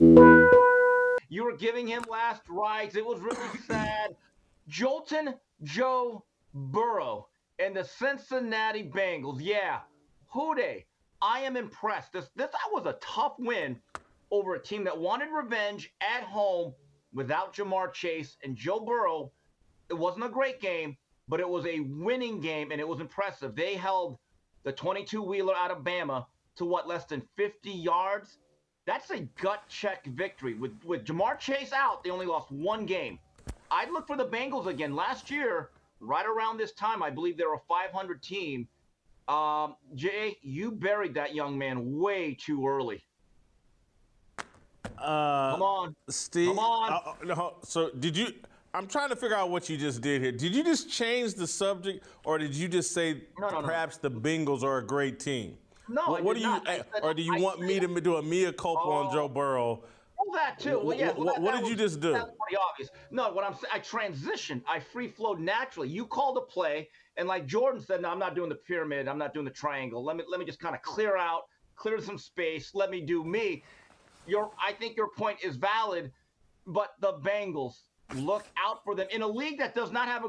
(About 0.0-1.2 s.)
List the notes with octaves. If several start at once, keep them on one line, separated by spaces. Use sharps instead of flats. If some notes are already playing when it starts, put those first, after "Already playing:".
Already playing: E2
B4
B4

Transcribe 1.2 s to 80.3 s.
You were giving him last rites. It was really sad. Joltin' Joe Burrow and the Cincinnati Bengals. Yeah, who they? I am impressed. This this that was a tough win over a team that wanted revenge at home without Ja'Marr Chase and Joe Burrow. It wasn't a great game, but it was a winning game and it was impressive. They held the 22 wheeler out of Bama to what, less than 50 yards? That's a gut check victory. With, with Ja'Marr Chase out, they only lost one game. I'd look for the Bengals again. Last year, right around this time, I believe they were a 500 team. Um, Jay, you buried that young man way too early. Uh, Come on, Steve. Come on. Uh, uh, no, so did you? I'm trying to figure out what you just did here. Did you just change the subject, or did you just say no, no, perhaps no. the Bengals are a great team? No, what, what do you? Eh, said, or do you want me to do a mea culpa oh, on Joe Burrow? Well, that too. Well, yeah. Well, what, that, what did was, you just do? That's pretty obvious. No, what I'm saying, I transitioned. I free flowed naturally. You called a play, and like Jordan said, no, I'm not doing the pyramid. I'm not doing the triangle. Let me let me just kind of clear out, clear some space. Let me do me your I think your point is valid, but the Bengals look out for them in a league that does not have a